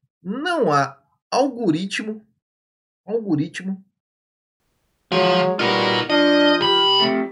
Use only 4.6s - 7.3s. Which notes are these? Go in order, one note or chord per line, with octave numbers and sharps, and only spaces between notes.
F3 F#3 G#3
G3 D#4 F4 F#4 A#4 B4
F3 D4 D#5
C#2 G4 B5
F2 A3